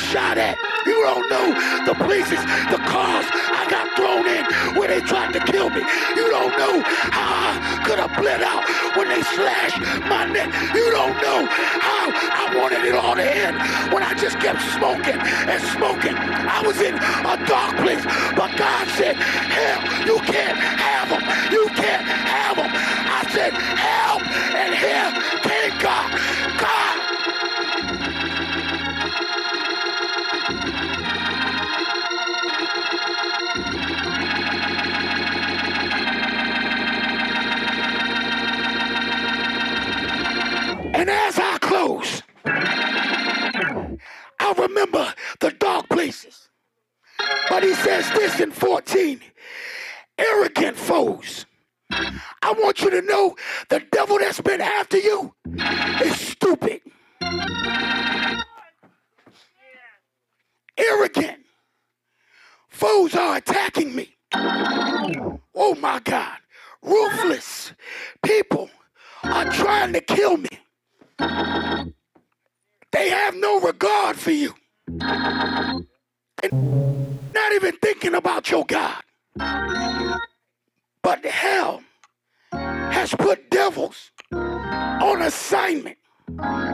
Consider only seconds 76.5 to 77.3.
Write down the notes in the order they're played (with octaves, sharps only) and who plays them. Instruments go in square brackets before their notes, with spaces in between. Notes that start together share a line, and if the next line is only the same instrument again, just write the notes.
[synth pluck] C3
D3
C#3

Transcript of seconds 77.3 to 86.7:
not even thinking about your God. But hell has put devils on assignment